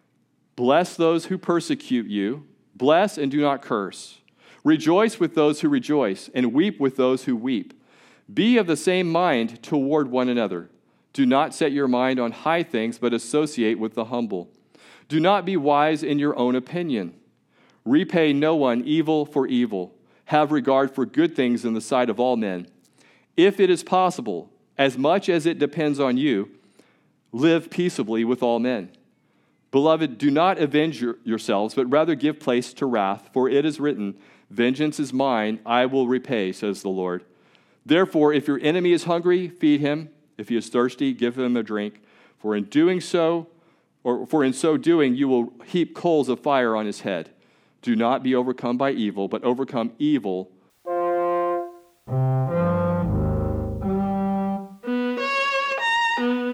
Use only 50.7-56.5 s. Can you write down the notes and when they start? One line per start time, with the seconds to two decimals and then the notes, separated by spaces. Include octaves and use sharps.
50.88 F4 C5
52.09 C3
52.50 G2 F3
53.06 G#1 D#2
53.82 G3
54.85 B3
55.20 C#5
55.81 A#5
56.20 B3